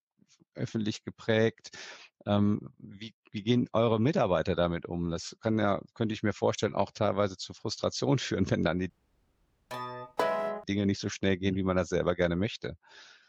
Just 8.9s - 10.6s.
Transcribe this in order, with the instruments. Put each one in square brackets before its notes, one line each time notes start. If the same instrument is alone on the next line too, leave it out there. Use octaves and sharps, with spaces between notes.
[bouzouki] B2 A5
[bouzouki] F#3 G#3 [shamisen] B4 [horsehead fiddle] E5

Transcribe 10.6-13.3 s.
Dinge nicht so schnell gehen, wie man das selber gerne möchte.